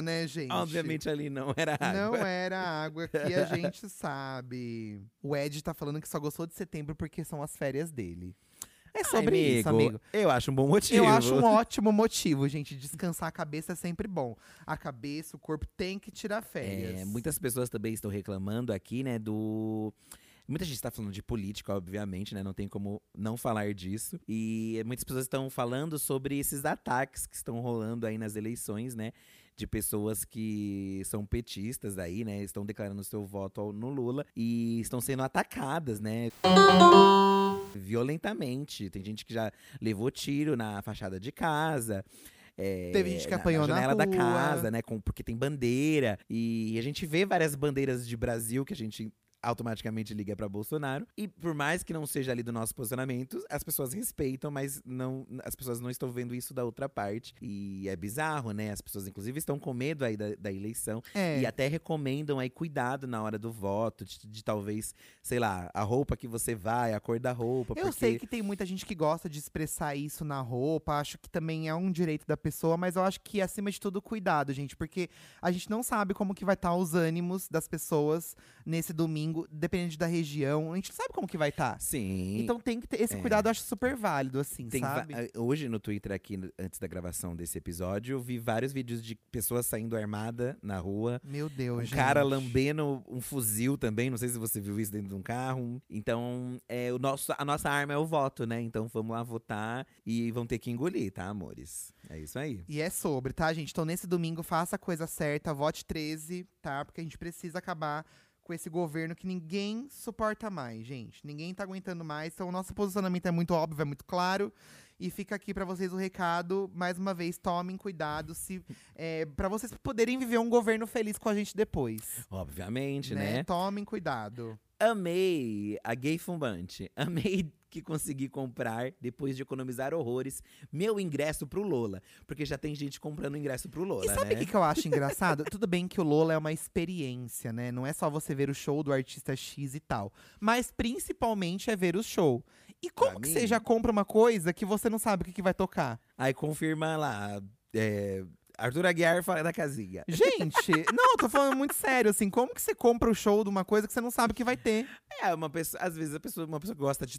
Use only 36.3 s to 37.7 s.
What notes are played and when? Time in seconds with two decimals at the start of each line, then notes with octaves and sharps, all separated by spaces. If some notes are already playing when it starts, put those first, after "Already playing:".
36.44 F#3
36.56 G4
36.68 F#3
36.80 F4
36.92 G3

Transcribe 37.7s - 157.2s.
Violentamente. Tem gente que já levou tiro na fachada de casa. é, Teve gente que na- apanhou na janela da rua. casa, né? Com, porque tem bandeira. E a gente vê várias bandeiras de Brasil que a gente automaticamente liga pra Bolsonaro. E por mais que não seja ali do nosso posicionamento, as pessoas respeitam, mas não, as pessoas não estão vendo isso da outra parte. E é bizarro, né? As pessoas, inclusive, estão com medo aí da, da eleição. É. E até recomendam aí cuidado na hora do voto, de, de talvez, sei lá, a roupa que você vai, a cor da roupa. Eu porque... sei que tem muita gente que gosta de expressar isso na roupa, acho que também é um direito da pessoa, mas eu acho que acima de tudo cuidado, gente, porque a gente não sabe como que vai estar os ânimos das pessoas nesse domingo, dependendo da região, a gente não sabe como que vai estar. Sim. Então tem que ter esse É. cuidado, eu acho super válido, assim, Tem sabe? ah, Hoje no Twitter, aqui, antes da gravação desse episódio, eu vi vários vídeos de pessoas saindo armada na rua. Meu Deus, Um gente. cara lambendo um fuzil também, não sei se você viu isso dentro de um carro. Então, é, o nosso, a nossa arma é o voto, né? Então vamos lá votar e vão ter que engolir, tá, amores? É isso aí. E é sobre, tá, gente? Então, nesse domingo, faça a coisa certa, vote 13, tá? Porque a gente precisa acabar com esse governo que ninguém suporta mais, gente. Ninguém tá aguentando mais. Então, o nosso posicionamento é muito óbvio, é muito claro. E fica aqui pra vocês o recado. Mais uma vez, tomem cuidado se é, para vocês poderem viver um governo feliz com a gente depois. Obviamente, Né? né? Tomem cuidado. Amei a gay fumante. Amei que consegui comprar, depois de economizar horrores, meu ingresso pro Lola. Porque já tem gente comprando ingresso pro Lola, E sabe o né? que, que eu acho engraçado? Tudo bem que o Lola é uma experiência, né? Não é só você ver o show do artista X e tal. Mas principalmente é ver o show. E como Pra que mim- você já compra uma coisa que você não sabe o que, que vai tocar? Aí confirma lá. é, Arthur Aguiar fora da casinha. Gente, não, eu tô falando muito sério, assim. Como que você compra o show de uma coisa que você não sabe que vai ter? É, uma pessoa, às vezes a pessoa, uma pessoa gosta de